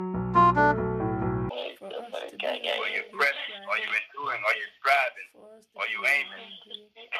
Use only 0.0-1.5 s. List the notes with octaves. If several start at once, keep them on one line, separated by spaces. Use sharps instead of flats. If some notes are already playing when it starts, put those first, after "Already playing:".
Already playing: F#3
B1
B1 F4
A3 D4
B1
A2
B1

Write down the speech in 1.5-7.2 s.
Are you pressing? Are you enduring? Are you striving? Are you aiming